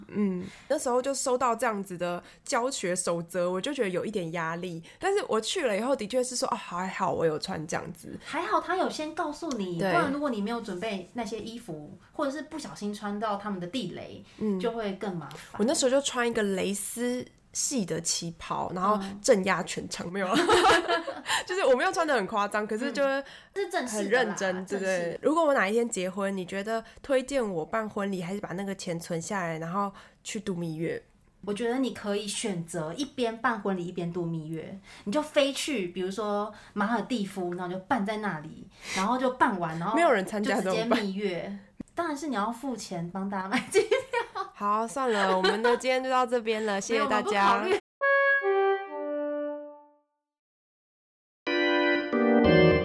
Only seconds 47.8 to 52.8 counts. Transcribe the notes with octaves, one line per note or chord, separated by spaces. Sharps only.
C#5
G4
D4
D4 F4 B4 G5 B5
A#3 B3 D4 G4
E2 D#3 F#3 C5 D5 C6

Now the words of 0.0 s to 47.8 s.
嗯，那时候就收到这样子的教学守则，我就觉得有一点压力。但是我去了以后，的确是说哦，还好我有穿这样子，还好他有先告诉你，不然如果你没有准备那些衣服，或者是不小心穿到他们的地雷，嗯，就会更麻烦。我那时候就穿一个蕾丝。细的旗袍，然后镇压全场，没有了，就是我没有穿的很夸张，可是就是很认真，对不对？如果我哪一天结婚，你觉得推荐我办婚礼，还是把那个钱存下来，然后去度蜜月？我觉得你可以选择一边办婚礼一边度蜜月，你就飞去，比如说马尔蒂夫，然后就办在那里，然后就办完，然后没有人参加，就直接蜜月。当然是你要付钱帮大家买机票。好，算了，我们的今天就到这边了， 谢谢大家。